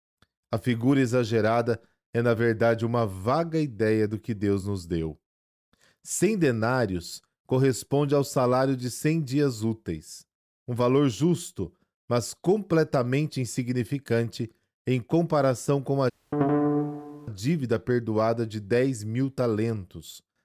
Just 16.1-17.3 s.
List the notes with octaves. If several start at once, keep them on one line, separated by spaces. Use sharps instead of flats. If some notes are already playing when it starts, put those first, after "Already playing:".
D3
C#3
D3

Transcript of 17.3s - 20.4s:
dívida perdoada de dez mil talentos,